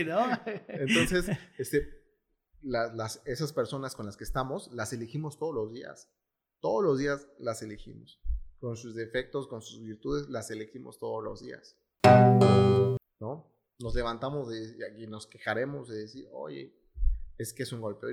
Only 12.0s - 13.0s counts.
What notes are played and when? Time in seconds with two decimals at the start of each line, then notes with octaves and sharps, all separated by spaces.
12.04 B2 G3 G4
12.41 G2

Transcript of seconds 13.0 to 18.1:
¿no? Nos levantamos y nos quejaremos de decir, oye, es que es un golpe.